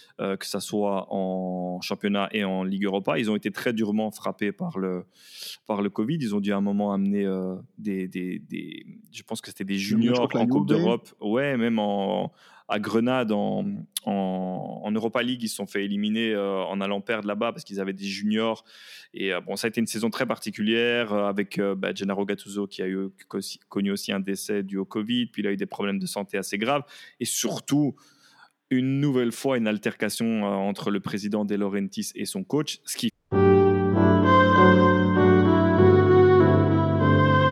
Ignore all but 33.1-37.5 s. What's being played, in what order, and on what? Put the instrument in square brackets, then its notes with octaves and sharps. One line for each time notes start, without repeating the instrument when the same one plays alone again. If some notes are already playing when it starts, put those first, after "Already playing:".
[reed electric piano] G2 F#3 A3 D4 [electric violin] G4
[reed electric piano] G2 F#3 A3 D4 [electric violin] E4
[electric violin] C5
[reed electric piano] G2 F#3 A3 D4 [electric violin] C5
[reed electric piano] G2 F#3 A3 D4 [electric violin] F#4
[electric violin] E4
[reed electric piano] G2 D3 A3 C4 [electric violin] F#4
[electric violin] F#4
[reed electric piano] G2 D3 A3 C4 [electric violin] E4
[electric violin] E4
[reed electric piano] G2 D3 A3 C4 [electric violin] C5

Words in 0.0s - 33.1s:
Euh, que ce soit en championnat et en Ligue Europa. Ils ont été très durement frappés par le, par le Covid. Ils ont dû à un moment amener euh, des, des, des, Je pense que c'était des juniors en Coupe d'Europe. Ouais, même en, à Grenade en, Europa League. Ils se sont fait éliminer en allant perdre là-bas parce qu'ils avaient des juniors. Et bon, ça a été une saison très particulière avec bah, Gennaro Gattuso qui a connu aussi un décès dû au Covid. Puis il a eu des problèmes de santé assez graves. Et surtout, une nouvelle fois une altercation entre le président De Laurentiis et son coach, ce qui